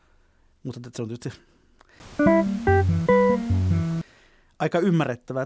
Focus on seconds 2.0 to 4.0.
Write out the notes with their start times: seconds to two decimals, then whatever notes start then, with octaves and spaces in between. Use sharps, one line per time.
2.19 D4
2.26 G3 E4
2.46 A#3
2.67 F#2 G4
2.88 E3
3.09 G3 B4
3.29 A#3
3.50 F#2
3.70 E3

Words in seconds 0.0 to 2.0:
mutta se on tietysti